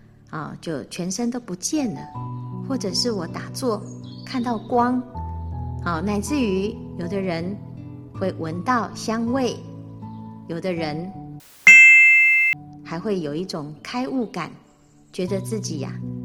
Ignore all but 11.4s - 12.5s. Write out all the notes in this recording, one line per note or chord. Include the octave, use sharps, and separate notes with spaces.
C7 E7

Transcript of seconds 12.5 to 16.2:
还会有一种开悟感，觉得自己呀